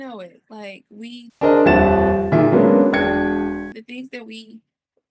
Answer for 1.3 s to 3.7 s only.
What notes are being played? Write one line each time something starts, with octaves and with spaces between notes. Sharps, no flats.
D4 G#4 A#4 C5 D#5
D#1 F2 E5 F#5 A6 E7
A#2 D#3 G#4 E5
F#3 G#3 A#3 B3 C#4 D4
E1 D4 G5 G#6 C#7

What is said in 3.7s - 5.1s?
the things that we